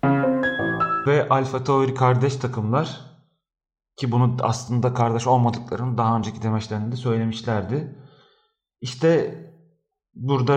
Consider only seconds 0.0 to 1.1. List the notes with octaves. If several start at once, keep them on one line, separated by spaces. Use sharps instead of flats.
C#3
C4
G#6
A1
E6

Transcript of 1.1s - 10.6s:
ve Alfa Tauri kardeş takımlar ki bunu aslında kardeş olmadıklarını daha önceki demeçlerinde söylemişlerdi. İşte burada